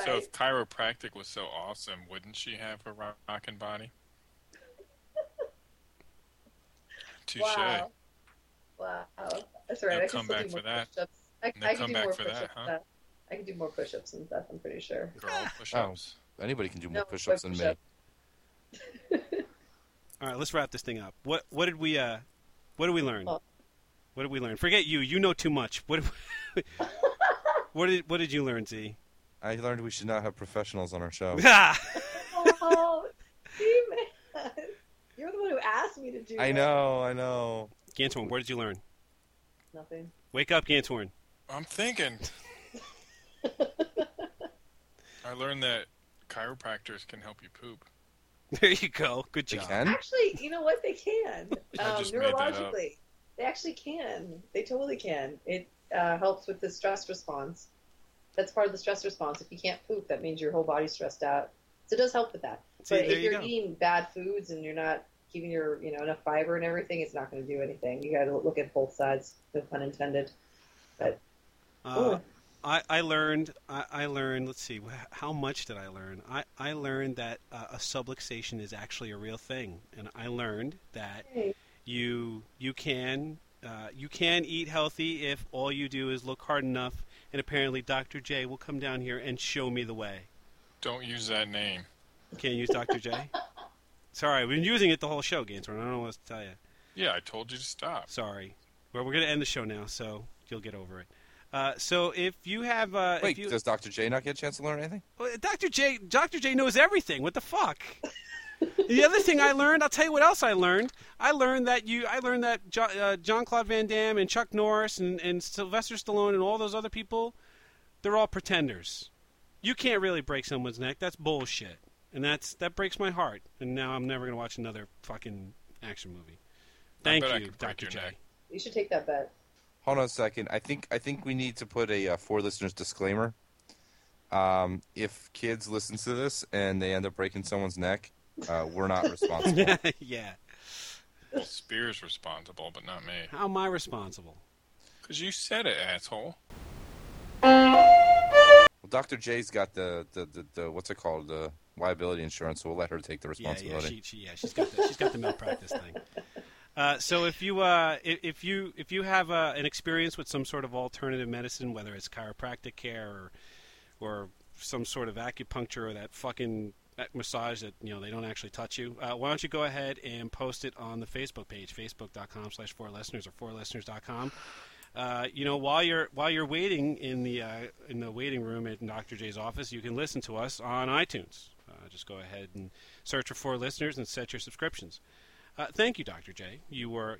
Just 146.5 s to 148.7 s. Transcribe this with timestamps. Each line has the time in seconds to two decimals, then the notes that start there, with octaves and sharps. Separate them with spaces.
147.43 C4
147.77 F5
148.32 D5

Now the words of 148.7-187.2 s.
well, Dr. J's got the, the, the, the what's it called the liability insurance, so we'll let her take the responsibility. Yeah, yeah, she, she, yeah, she's got the, she's got the malpractice thing. Uh, so if you uh, if, you if you have uh, an experience with some sort of alternative medicine, whether it's chiropractic care or or some sort of acupuncture or that fucking that massage that you know they don't actually touch you, uh, why don't you go ahead and post it on the Facebook page, facebook.com slash four listeners or four listeners.com. Uh, you know, while you're while you're waiting in the uh, in the waiting room at Dr. J's office, you can listen to us on iTunes. Uh, just go ahead and search for four listeners and set your subscriptions. Uh, thank you, Dr. J. You were